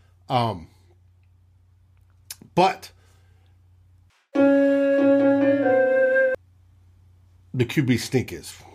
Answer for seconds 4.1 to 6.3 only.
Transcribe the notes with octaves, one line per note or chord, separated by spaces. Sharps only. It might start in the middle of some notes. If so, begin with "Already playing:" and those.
C#4 C#5
C#4
C#4
D4
B3 C5